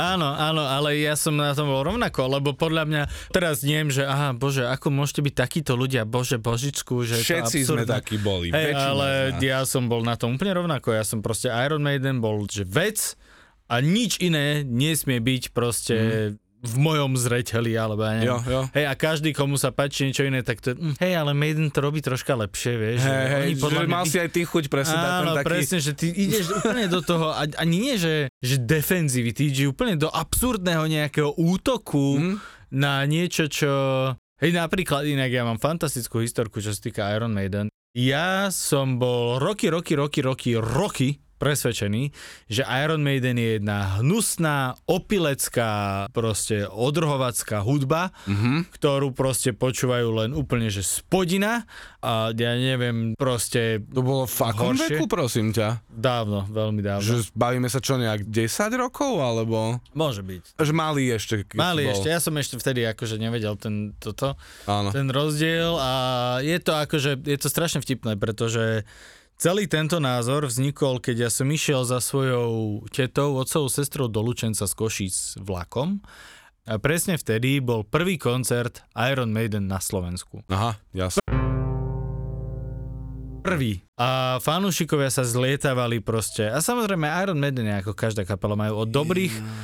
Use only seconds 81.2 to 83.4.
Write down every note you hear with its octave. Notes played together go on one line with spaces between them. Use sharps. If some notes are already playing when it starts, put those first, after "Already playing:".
A1 C3